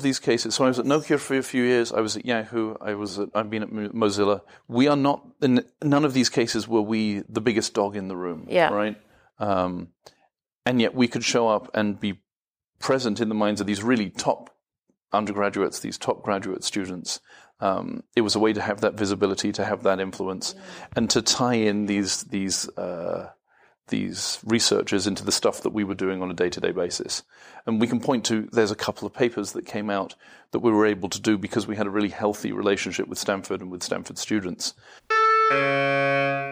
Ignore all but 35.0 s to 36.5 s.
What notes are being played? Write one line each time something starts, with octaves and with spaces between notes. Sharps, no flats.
A4
C#3